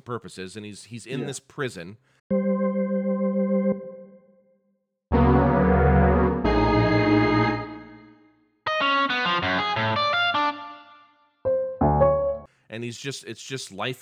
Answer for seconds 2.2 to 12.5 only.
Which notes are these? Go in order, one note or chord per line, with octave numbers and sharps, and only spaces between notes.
G3 C5
D2 C#3 F#3 A#3 B3
A#1 A2 D#4 G#4 C7
D#5
C#4
B3
F3
F#2
G#4
A2
D5
F5
D4
C5
D2
C#5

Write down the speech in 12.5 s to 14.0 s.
and he's just it's just life